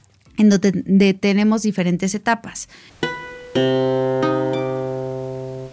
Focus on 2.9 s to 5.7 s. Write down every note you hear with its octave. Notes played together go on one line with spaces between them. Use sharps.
B4
C3
D#4
D6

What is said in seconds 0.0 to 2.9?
en donde tenemos diferentes etapas.